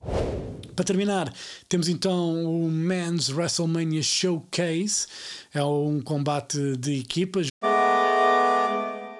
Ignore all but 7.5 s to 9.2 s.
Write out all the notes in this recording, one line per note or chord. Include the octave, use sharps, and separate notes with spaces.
G#3 A3 B3 D6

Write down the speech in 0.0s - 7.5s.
Para terminar, temos então o Men's WrestleMania Showcase. É um combate de equipas.